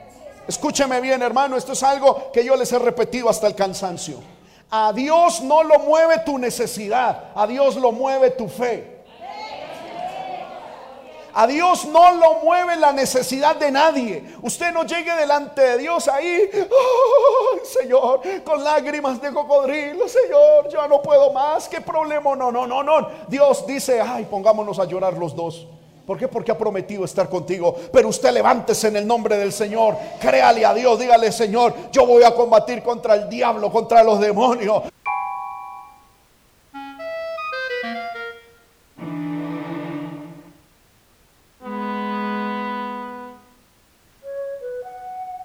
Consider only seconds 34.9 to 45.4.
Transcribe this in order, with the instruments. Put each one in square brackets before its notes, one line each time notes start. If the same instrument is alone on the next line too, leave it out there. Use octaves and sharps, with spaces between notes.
[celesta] G5 G#5 B5 C#6 D7
[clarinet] C#4
E5
D#6
C5
B4
A#3
F5
A#4
[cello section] D3 E3 D4 D#4
[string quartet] G#3 [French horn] B3
[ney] C#5
B4
F#5